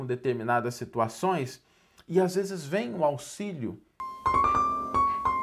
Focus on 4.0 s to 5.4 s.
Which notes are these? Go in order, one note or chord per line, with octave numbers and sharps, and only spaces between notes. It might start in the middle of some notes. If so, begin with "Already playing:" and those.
Already playing: C6
C6
C#6
D6
D6
C#6
C6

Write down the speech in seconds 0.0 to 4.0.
determinadas situações, e às vezes vem um auxílio